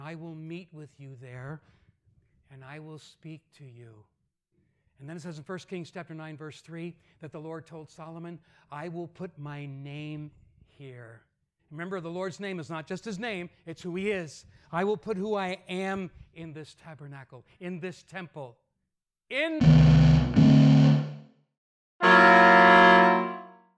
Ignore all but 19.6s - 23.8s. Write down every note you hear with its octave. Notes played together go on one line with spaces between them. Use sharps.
C2 D#3 B3
D3 A3 C4
F#3 A#3 E4 F4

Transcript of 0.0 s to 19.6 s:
I will meet with you there, and I will speak to you. And then it says in 1 Kings chapter 9, verse 3, that the Lord told Solomon, I will put my name here. Remember, the Lord's name is not just his name, it's who he is. I will put who I am in this tabernacle, in this temple. in